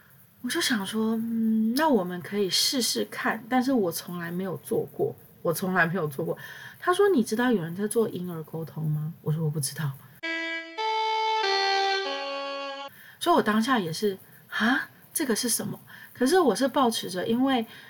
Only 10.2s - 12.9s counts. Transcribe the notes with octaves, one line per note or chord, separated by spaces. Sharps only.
E4
A4
G4
C#4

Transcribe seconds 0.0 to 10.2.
我就想说，嗯，那我们可以试试看，但是我从来没有做过，我从来没有做过。他说：“你知道有人在做婴儿沟通吗？”我说：“我不知道。”